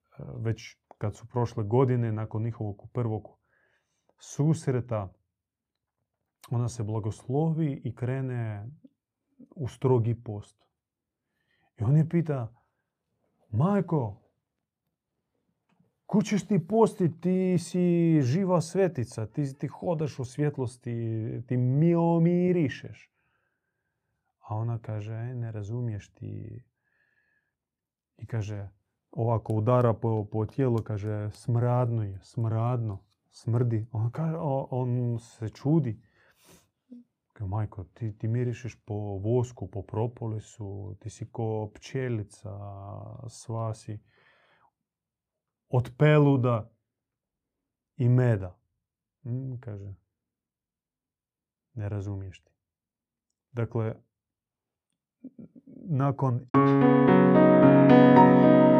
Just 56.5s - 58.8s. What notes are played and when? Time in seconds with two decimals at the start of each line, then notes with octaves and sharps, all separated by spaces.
56.54 C#3 C#6
56.81 B3
57.08 F#3
57.35 D#4
57.63 C#3
57.89 B3
58.16 F#3 A#5
58.43 D#4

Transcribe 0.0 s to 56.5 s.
već kad su prošle godine nakon njihovog prvog susreta, ona se blagoslovi i krene u strogi post. I on je pita, majko, Ko ćeš ti posti, ti si živa svetica, ti, ti hodaš u svjetlosti, ti mirišeš. A ona kaže, e, ne razumiješ ti. I kaže, ovako udara po, po tijelu, kaže, smradno je, smradno, smrdi. On, kaže, on se čudi. Kaže, majko, ti, ti mirišeš po vosku, po propolisu, ti si ko pčelica, sva si od peluda i meda. Mm, kaže, ne razumiješ ti. Dakle, nakon